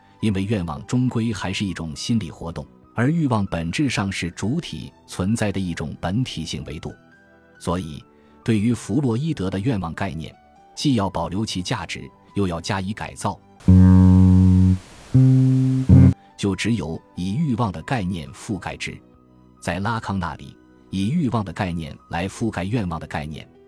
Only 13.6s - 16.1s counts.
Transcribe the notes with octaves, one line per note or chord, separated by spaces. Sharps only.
F#2
C3
F#2 C3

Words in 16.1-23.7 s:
就只有以欲望的概念覆盖之。在拉康那里，以欲望的概念来覆盖愿望的概念，